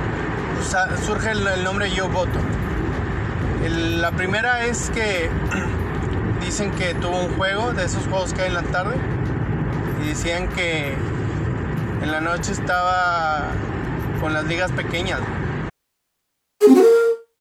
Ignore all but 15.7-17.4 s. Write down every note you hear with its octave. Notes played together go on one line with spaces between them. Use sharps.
G#4
C4
F#4
A#4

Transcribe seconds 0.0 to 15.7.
surge el, nombre Boto. El, la primera es que dicen que tuvo un juego de esos juegos que hay en la tarde y decían que en la noche estaba con las ligas pequeñas.